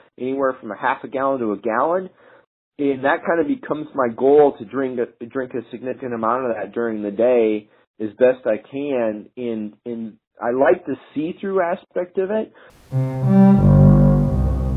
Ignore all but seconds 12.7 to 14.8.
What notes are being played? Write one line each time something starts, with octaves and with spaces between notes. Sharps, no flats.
C3
G3
G1
C2